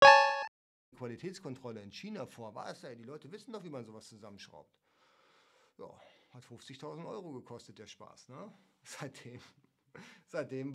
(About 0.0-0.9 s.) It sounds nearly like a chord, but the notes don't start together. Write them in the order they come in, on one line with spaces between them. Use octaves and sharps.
C#5 G#5 A5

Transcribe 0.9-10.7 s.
Qualitätskontrolle in China vor? Was, ey, die Leute wissen doch, wie man sowas zusammenschraubt. Ja, hat 50.000 Euro gekostet, der Spaß. Ne? Seitdem, seitdem